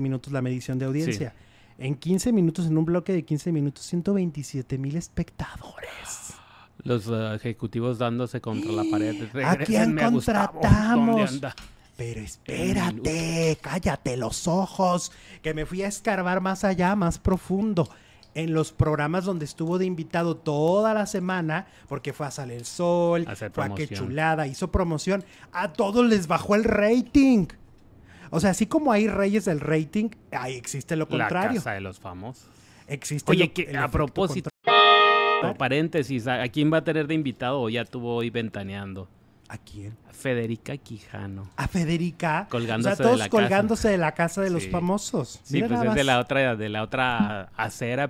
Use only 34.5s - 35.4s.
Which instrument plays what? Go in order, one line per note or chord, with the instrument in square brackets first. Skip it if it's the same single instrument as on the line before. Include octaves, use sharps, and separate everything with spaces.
[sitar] A#3 [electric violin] G#4 D#5